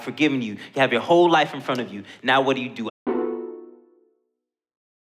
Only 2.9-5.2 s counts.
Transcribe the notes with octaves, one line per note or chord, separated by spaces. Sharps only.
B3 D#4 F4 F#4 A4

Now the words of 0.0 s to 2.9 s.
forgiven you. You have your whole life in front of you. Now, what do you do?